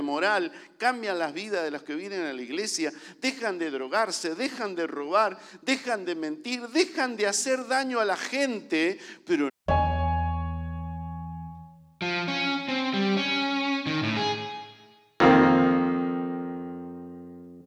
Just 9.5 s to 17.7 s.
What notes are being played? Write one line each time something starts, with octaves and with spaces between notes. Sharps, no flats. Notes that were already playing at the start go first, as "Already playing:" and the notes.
E2 C#5 G#5
F3
C#4
C4
G3
C#4
D#3
A2
G#4
F2 D#3 A#3 C4